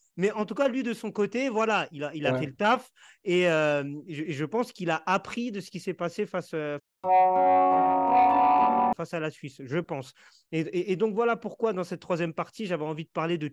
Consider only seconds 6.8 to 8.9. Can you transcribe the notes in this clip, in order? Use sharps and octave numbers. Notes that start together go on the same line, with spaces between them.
F#3
C#4
F3 D#4 A#4 A#5
B3
D4 A5 C#6
A#2 G3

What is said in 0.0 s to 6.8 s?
Mais en tout cas, lui, de son côté, voilà, il a, il a ouais. fait le taf. Et euh, je, je, pense qu'il a appris de ce qui s'est passé face, euh,